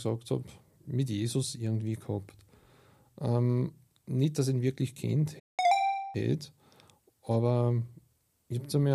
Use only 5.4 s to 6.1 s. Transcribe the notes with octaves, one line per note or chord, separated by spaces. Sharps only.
F#5
F5
G5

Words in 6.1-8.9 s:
hätte, aber ich habe einmal